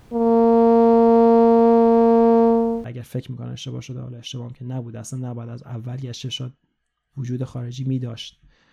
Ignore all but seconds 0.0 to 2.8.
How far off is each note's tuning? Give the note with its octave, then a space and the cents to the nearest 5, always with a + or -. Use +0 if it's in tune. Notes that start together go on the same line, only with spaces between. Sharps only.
A#3 -20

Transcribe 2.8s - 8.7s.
اگر فکر می‌کنه اشتباه شده حالا اشتباه که نبود. اصلا نباید از اول گشته وجود خارجی می داشت